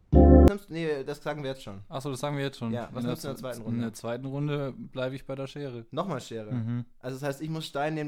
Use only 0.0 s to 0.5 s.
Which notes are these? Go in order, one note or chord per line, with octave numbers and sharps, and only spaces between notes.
D2 D3 G3 C4 F4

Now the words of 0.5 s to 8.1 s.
nimmst du? Nee, das sagen wir jetzt schon. Achso, das sagen wir jetzt schon. Ja, was nimmst du in der zweiten Runde? In der zweiten Runde bleibe ich bei der Schere. Nochmal Schere. Mhm. Also das heißt, ich muss Stein nehmen,